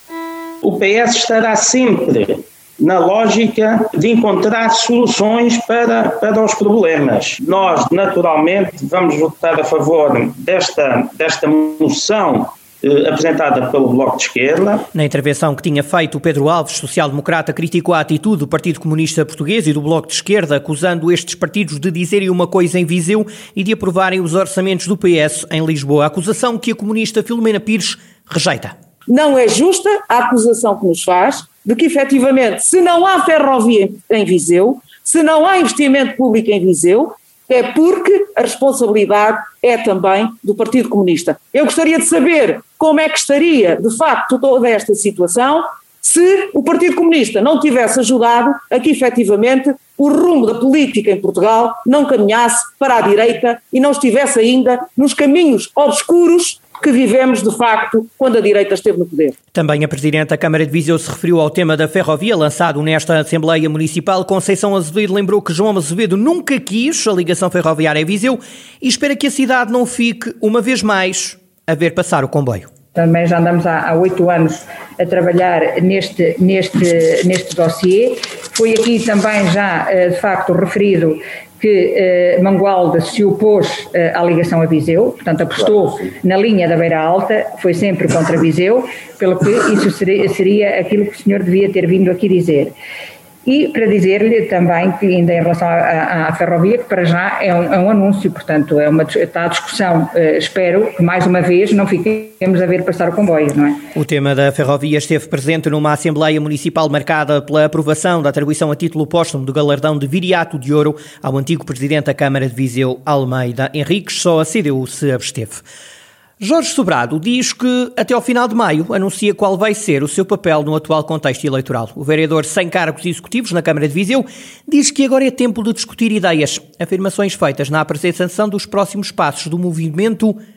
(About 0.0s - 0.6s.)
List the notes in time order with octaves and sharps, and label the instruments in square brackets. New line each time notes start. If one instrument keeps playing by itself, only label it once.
[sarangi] E4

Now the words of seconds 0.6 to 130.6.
O PS estará sempre na lógica de encontrar soluções para, para os problemas. Nós, naturalmente, vamos votar a favor desta, desta moção apresentada pelo Bloco de Esquerda. Na intervenção que tinha feito, o Pedro Alves, social-democrata, criticou a atitude do Partido Comunista Português e do Bloco de Esquerda, acusando estes partidos de dizerem uma coisa em Viseu e de aprovarem os orçamentos do PS em Lisboa. A acusação que a comunista Filomena Pires rejeita. Não é justa a acusação que nos faz de que, efetivamente, se não há ferrovia em Viseu, se não há investimento público em Viseu, é porque a responsabilidade é também do Partido Comunista. Eu gostaria de saber como é que estaria, de facto, toda esta situação se o Partido Comunista não tivesse ajudado a que efetivamente o rumo da política em Portugal não caminhasse para a direita e não estivesse ainda nos caminhos obscuros que vivemos, de facto, quando a direita esteve no poder. Também a Presidente da Câmara de Viseu se referiu ao tema da ferrovia lançado nesta Assembleia Municipal. Conceição Azevedo lembrou que João Azevedo nunca quis a ligação ferroviária a Viseu e espera que a cidade não fique, uma vez mais, a ver passar o comboio. Também já andamos há oito anos a trabalhar neste, neste, neste dossiê. Foi aqui também já, eh, de facto, referido que eh, Mangualde se opôs eh, à ligação a Viseu, portanto apostou na linha da Beira Alta, foi sempre contra Viseu, pelo que isso seria, seria aquilo que o senhor devia ter vindo aqui dizer. E para dizer-lhe também que, ainda em relação à, à ferrovia, que para já é um, é um, anúncio, portanto, é uma, está a discussão. Uh, espero que, mais uma vez, não fiquemos a ver passar o comboio, não é? O tema da ferrovia esteve presente numa Assembleia Municipal marcada pela aprovação da atribuição a título póstumo do galardão de Viriato de Ouro ao antigo Presidente da Câmara de Viseu, Almeida Henriques. Só a CDU se absteve. Jorge Sobrado diz que até ao final de maio anuncia qual vai ser o seu papel no atual contexto eleitoral. O vereador sem cargos executivos na Câmara de Viseu diz que agora é tempo de discutir ideias, afirmações feitas na apresentação dos próximos passos do movimento